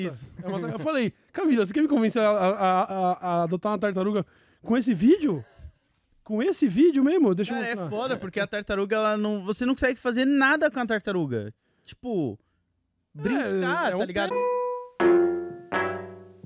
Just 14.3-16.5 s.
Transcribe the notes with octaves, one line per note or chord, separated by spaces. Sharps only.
B4
F2 F#3 F4
G2 F#3 E4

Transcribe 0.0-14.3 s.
isso. É uma- eu falei, Camila, você quer me convencer a, a- a- a adotar uma tartaruga com esse vídeo? Com esse vídeo mesmo? Deixa Cara, eu é mostrar. foda, porque a tartaruga, ela não. Você não consegue fazer nada com a tartaruga. Tipo. Brincar, é, tá um, ligado?